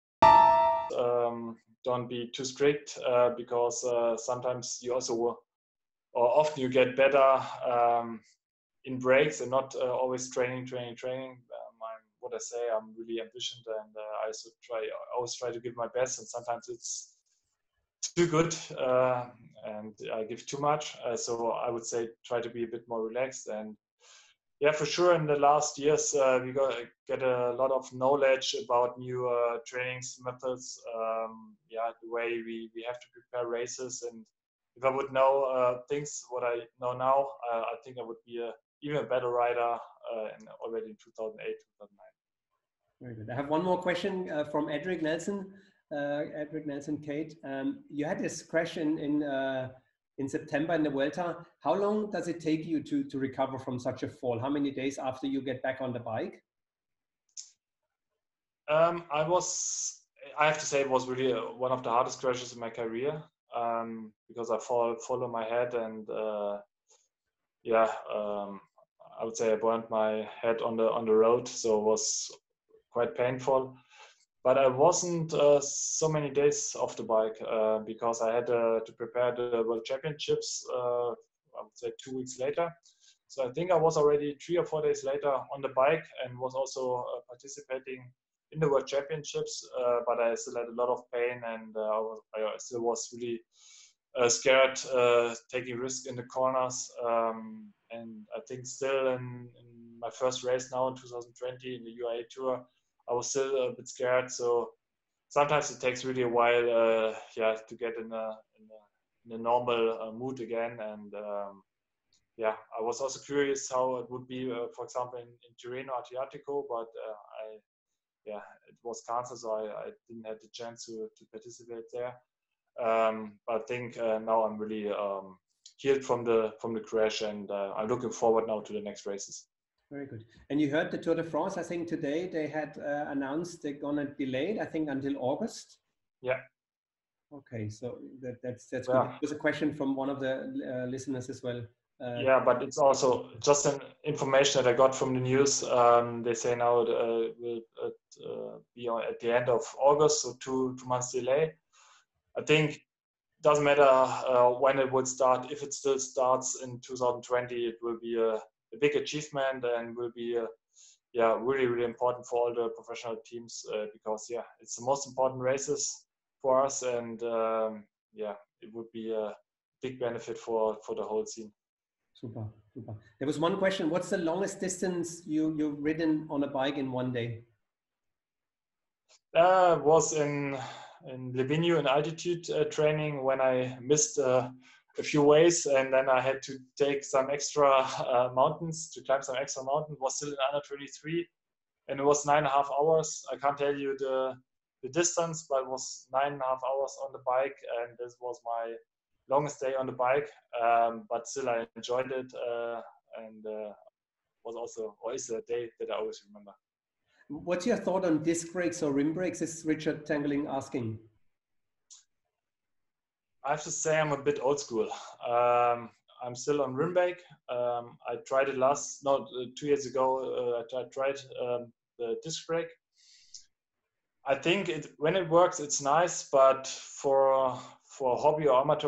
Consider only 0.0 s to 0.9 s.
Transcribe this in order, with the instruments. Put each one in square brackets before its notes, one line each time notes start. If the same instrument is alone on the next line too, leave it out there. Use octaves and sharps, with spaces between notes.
[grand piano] E5 A5 A#5 D6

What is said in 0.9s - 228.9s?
Um, don't be too strict uh, because uh, sometimes you also or often you get better um, in breaks and not uh, always training, training, training. What I say, I'm really ambitious and uh, I also try, always try to give my best, and sometimes it's too good uh, and I give too much. Uh, so I would say try to be a bit more relaxed and yeah, for sure. In the last years, uh, we got get a lot of knowledge about new uh, trainings methods. Um, yeah, the way we, we have to prepare races, and if I would know uh, things what I know now, I think I would be a even a better rider in, already in 2008, 2009. Very good. I have one more question uh, from Edric Nelson. Edric Nelson, Kate, um, you had this crash in in in September in the Vuelta. How long does it take you to, to recover from such a fall? How many days after you get back on the bike? Um, I was, I have to say, it was really uh, one of the hardest crashes in my career um, because I fall, fall on my head and uh, yeah, um, I would say I burned my head on the on the road, so it was quite painful but I wasn't uh, so many days off the bike uh, because I had uh, to prepare the World Championships. Uh, I would say two weeks later. So I think I was already three or four days later on the bike and was also uh, participating in the World Championships. Uh, but I still had a lot of pain and I, was, I still was really scared taking risk in the corners. Um, and I think still in, in my first race now in 2020 in the UAE Tour. I was still a bit scared. So sometimes it takes really a while, uh, yeah, to get in a in a, in a normal uh, mood again. And um, yeah, I was also curious how it would be, uh, for example, in, in Tirreno Adriatico, but uh, I, yeah, it was cancer, so I, I, didn't have the chance to to participate there. Um, but I think uh, now I'm really um, healed from the from the crash, and uh, I'm looking forward now to the next races. Very good. And you heard the Tour de France, I think today they had uh, announced they're going to delay it, I think, until August. Yeah. Okay, so that, that's that's yeah. good. There's a question from one of the uh, listeners as well. Uh, yeah, but it's also just an information that I got from the news. Um, they say now it uh, will uh, be at the end of August, so two two months delay. I think doesn't matter uh, when it would start. If it still starts in 2020, it will be a a big achievement and will be uh, yeah really really important for all the professional teams uh, because yeah it's the most important races for us and um, yeah it would be a big benefit for for the whole scene. Super super. There was one question. What's the longest distance you you've ridden on a bike in one day? Uh was in in Livigno in altitude uh, training when I missed uh, a few ways, and then I had to take some extra uh, mountains to climb some extra mountain. Was still in under 23, and it was nine and a half hours. I can't tell you the the distance, but it was nine and a half hours on the bike, and this was my longest day on the bike. Um, but still, I enjoyed it, uh, and uh, was also always a day that I always remember. What's your thought on disc brakes or rim brakes? Is Richard Tangling asking? I have to say I'm a bit old school. Um, I'm still on rim. Um, I tried it last, no, uh, two years ago. Uh, I tried um, the disc brake. I think it when it works, it's nice, but for for a hobby or amateur